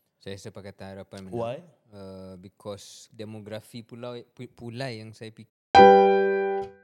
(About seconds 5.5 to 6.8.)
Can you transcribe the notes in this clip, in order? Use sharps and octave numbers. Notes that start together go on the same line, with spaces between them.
G3 B4 G5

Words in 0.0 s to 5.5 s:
Saya rasa Pakatan Harapan menang. Why? Uh, because demografi pulau Pulai yang saya